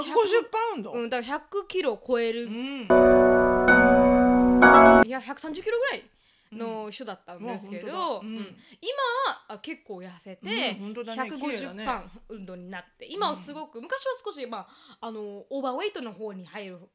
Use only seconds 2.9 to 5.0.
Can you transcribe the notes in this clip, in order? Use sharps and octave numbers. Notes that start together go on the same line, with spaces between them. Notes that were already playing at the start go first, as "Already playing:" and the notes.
Already playing: B2 F#3 B3 B4 D5 E5 F#5
B2 F#3 B3 F#5
B2 A#3 C#4 E4 F#5
E5
F#5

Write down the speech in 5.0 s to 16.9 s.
いや130キロぐらい の人だったんですけど、うん。うん。今はあ結構痩せて、うん本当だね。綺麗だ150ね。パウンドになって今はすごく、昔は少し、まあ、あのオーバーウェイトの方に入る